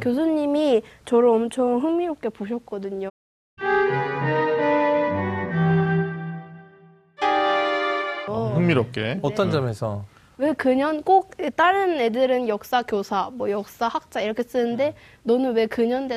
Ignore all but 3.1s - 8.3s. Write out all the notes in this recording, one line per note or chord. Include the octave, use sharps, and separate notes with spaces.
G4 G#4
C#3 B4
D#4 A#4
D4 B4
G2 F#4
E3 G4
D#4 F4 G4 G#4 D5